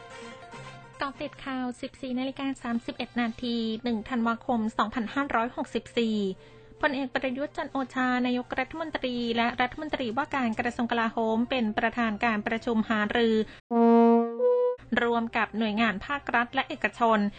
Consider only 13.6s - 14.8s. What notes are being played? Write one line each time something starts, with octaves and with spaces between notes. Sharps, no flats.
A#3
B4